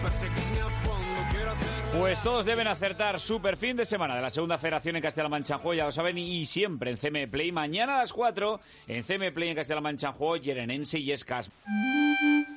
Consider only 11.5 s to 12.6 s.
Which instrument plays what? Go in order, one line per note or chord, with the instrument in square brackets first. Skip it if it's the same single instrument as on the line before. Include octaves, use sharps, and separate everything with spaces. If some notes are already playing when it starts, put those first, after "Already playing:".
[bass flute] G#3 [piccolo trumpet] G5
[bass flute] C4
D4
D4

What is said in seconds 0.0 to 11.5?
Pues todos deben acertar super fin de semana de la segunda federación en Castilla-La Mancha, ya lo saben, y siempre en CM Play. Mañana a las 4 en CM Play en Castilla-La Mancha, Yerenense y Escas.